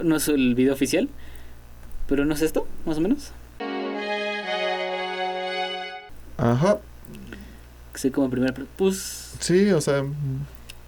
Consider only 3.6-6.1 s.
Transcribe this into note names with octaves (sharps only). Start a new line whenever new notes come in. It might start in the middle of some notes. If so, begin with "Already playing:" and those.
Already playing: G#3 A#3 C#4 F#4
G#4 D#5 G#5
F#3 G#4 D#5 F#5
G#4 C#5 F#5
G#4 F#5